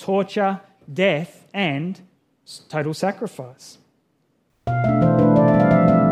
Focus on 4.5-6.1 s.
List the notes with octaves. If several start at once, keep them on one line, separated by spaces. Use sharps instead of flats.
B2 F5
A3 D4 E5
E3 C5
A3 D4 B4
C3 D5
E5
G3 C4
F5
F3 E5
A3 C4 E5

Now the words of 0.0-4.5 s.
torture, death, and total sacrifice.